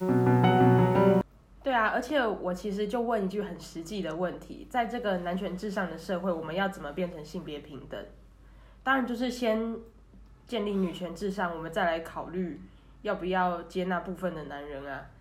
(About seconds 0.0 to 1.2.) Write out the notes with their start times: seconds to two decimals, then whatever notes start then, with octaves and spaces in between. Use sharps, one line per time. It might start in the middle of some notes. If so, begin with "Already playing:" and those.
Already playing: F#3
0.09 B2
0.26 B2
0.43 F#3 F#5
0.60 B2
0.79 F#3
0.95 G3